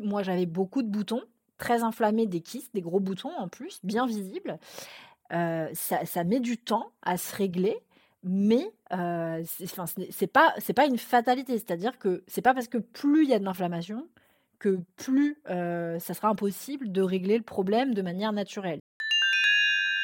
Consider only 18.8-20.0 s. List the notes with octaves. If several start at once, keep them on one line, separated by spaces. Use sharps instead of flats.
A6
F7
G6
D#7
G#6